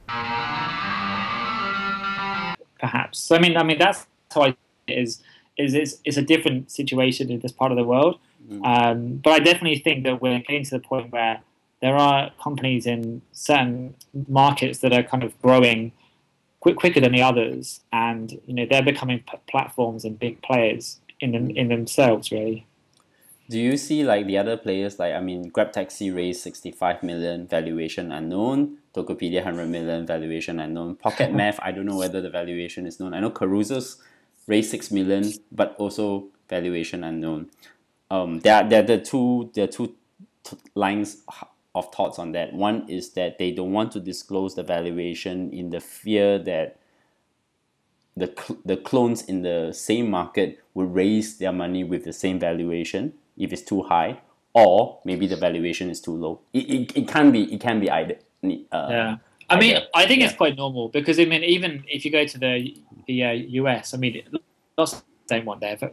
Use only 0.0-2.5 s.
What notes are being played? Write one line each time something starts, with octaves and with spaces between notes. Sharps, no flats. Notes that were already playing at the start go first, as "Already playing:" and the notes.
A#2
A#2
D3
E3
E3
G2
A2
G2
A2
A#2
A3
G3
G3
G3
G3
F3